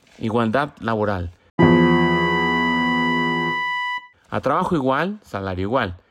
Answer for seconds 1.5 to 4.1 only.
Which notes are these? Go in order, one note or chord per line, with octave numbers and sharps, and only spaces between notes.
E2 F3 B5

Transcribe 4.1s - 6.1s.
A trabajo igual, salario igual.